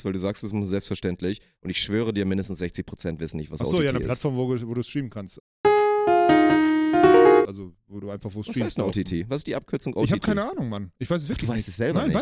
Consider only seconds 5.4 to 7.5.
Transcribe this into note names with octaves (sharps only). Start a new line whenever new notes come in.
G#4
F4
D#4
D#4
F4
F#4
A#4
G#4